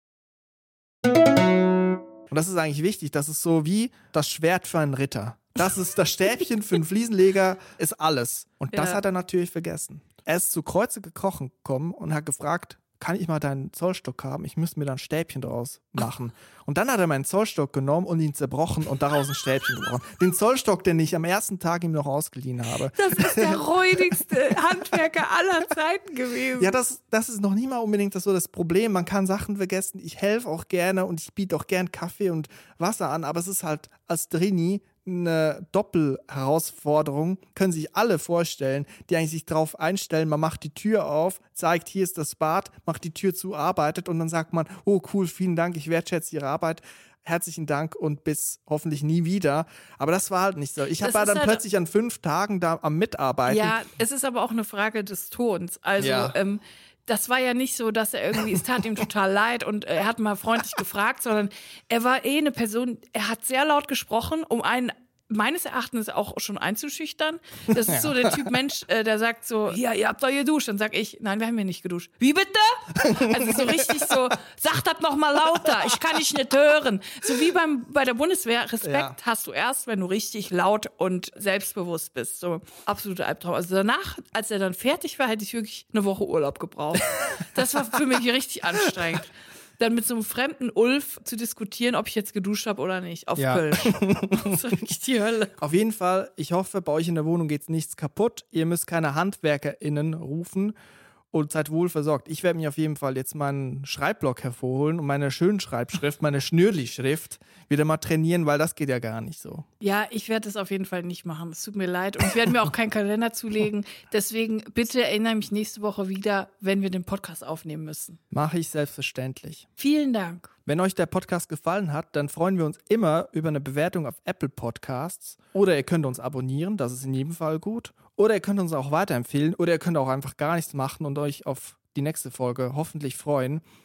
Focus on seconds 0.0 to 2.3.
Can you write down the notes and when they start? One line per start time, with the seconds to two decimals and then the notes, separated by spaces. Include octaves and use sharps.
1.04 B3
1.15 E4
1.26 C#4
1.37 F#3